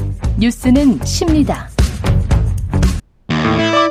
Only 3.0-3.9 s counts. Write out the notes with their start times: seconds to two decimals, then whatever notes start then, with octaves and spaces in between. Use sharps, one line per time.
3.30 D#2
3.45 A2
3.58 E4
3.73 D5 D6